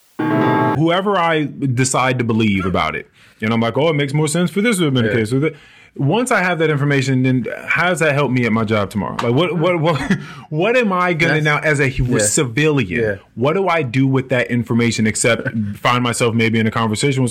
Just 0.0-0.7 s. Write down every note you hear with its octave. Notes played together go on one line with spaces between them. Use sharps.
B2 D#3
A2 C3
B2
A2